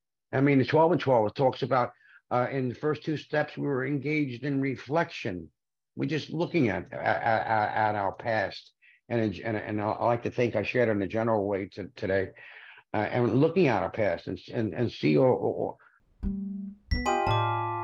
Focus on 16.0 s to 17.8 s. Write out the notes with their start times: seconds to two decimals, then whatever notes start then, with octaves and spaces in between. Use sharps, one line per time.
16.23 G3 A3
16.91 G2 B3 B6
17.06 F4 G4 D#5 G#5 C6 D#7
17.27 A2 D5 F5 G#5 A5 D6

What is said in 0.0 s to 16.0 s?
I mean, the 12 and 12, talks about uh, in the first two steps, we were engaged in reflection. We're just looking at at, at our past, and and and I like to think I shared in a general way to, today, uh, and looking at our past and and and see or, or